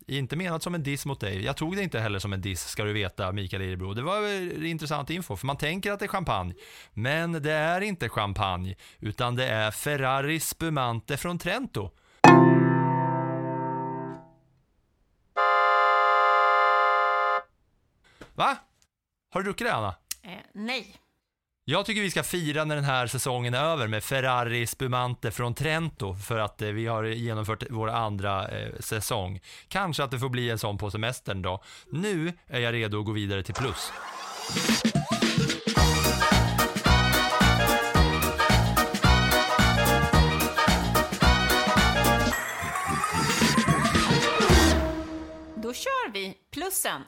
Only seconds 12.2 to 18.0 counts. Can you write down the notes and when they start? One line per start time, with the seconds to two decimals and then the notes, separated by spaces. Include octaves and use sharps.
12.24 C3 E3 F4 G#5 A6
15.37 G#4 C5 D5 F5